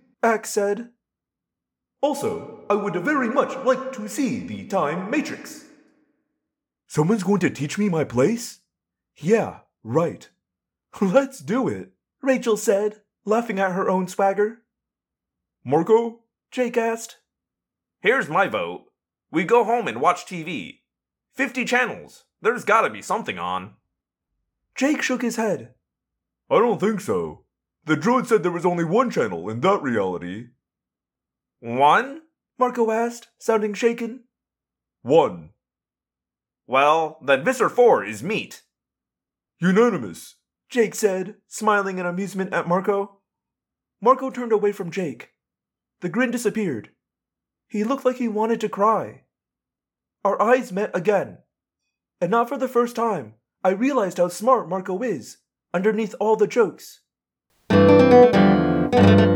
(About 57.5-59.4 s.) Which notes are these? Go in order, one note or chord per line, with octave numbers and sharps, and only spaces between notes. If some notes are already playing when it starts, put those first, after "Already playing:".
G2 E3 A3
D4
C4
B3
A3
E2 D3 F3 G3
B3
G2 F3 G3 A3
A3
A3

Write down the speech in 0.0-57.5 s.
Ax said. Also, I would very much like to see the Time Matrix. Someone's going to teach me my place? Yeah, right. Let's do it, Rachel said, laughing at her own swagger. Marco? Jake asked. Here's my vote. We go home and watch TV. 50 channels. There's gotta be something on. Jake shook his head. I don't think so. The Drode said there was only one channel in that reality. One? Marco asked, sounding shaken. One. Well, then Visser 4 is meat. Unanimous, Jake said, smiling in amusement at Marco. Marco turned away from Jake. The grin disappeared. He looked like he wanted to cry. Our eyes met again. And not for the first time, I realized how smart Marco is, underneath all the jokes.